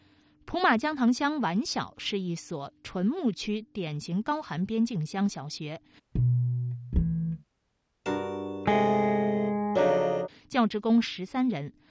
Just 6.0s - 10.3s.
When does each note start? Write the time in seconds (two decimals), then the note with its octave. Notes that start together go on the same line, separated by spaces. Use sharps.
6.15 B2
6.93 D2 E3
8.06 G2 F#4 A#4 A5
8.67 A2 C3 G#3
9.76 F2 C#3 F#3 D4 D#4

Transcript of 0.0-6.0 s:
普马江塘乡完小是一所纯牧区典型高寒边境乡小学，